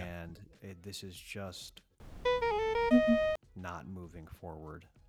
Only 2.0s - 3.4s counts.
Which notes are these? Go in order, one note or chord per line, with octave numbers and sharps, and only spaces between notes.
B4
A#4
G#4
A4
A#4
B3 D#5
A#3